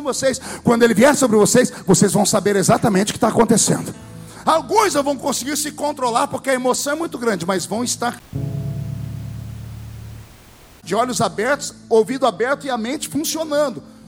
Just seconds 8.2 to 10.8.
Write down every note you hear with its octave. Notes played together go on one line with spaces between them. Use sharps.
D1 C#3 E3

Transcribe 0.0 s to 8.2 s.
vocês. Quando ele vier sobre vocês, vocês vão saber exatamente o que está acontecendo. Alguns não vão conseguir se controlar porque a emoção é muito grande, mas vão estar